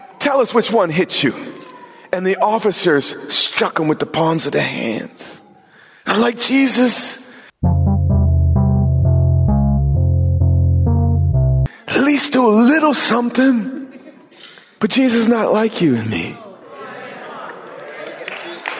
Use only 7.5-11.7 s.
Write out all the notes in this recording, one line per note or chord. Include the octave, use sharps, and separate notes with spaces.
F2 C#3 F3
G3
E2 C3 G3
E2 C3 G3
F2 C3
C#2 C#3 G#3
F2 C3
F2 C3
F2 C#3 A#3
C2 C3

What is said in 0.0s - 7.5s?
Tell us which one hit you. And the officers struck him with the palms of their hands. I'm like, Jesus,